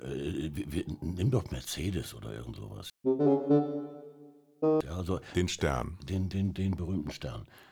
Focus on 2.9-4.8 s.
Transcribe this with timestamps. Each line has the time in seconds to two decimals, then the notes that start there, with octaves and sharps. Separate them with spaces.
3.05 C3
3.19 D3
3.27 C#3
3.50 D3
4.63 D#3